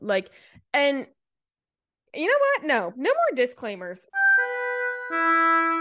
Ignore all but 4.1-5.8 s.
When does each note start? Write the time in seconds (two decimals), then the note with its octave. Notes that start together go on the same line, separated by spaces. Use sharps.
4.15 G5
4.38 B4
5.12 E4